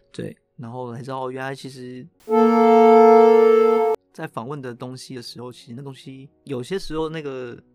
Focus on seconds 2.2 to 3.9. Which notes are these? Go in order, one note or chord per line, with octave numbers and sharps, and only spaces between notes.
A#3 A4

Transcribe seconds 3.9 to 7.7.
在访问的东西的时候，其实那东西有些时候那个。